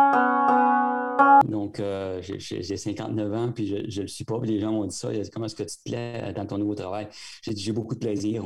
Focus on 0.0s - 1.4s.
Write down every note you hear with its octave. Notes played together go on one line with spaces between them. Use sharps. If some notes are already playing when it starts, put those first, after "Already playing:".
Already playing: C#4
B3
B3
C#4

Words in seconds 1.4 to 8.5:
Donc, euh, j'ai 59 ans, puis je ne le suis pas. les gens m'ont dit ça. Comment est-ce que tu te plais dans ton nouveau travail? J'ai dit, j'ai beaucoup de plaisir.